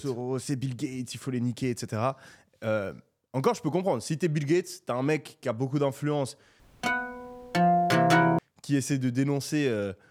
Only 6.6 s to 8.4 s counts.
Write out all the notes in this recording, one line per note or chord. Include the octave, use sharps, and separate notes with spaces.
B3 F#5
F3
C3 E3 A#3
E2 E4 F#4 A#4 F#5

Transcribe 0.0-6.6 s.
Soros, c'est Bill Gates, il faut les niquer, etc. Euh, encore, je peux comprendre. Si t'es Bill Gates, t'as un mec qui a beaucoup d'influence,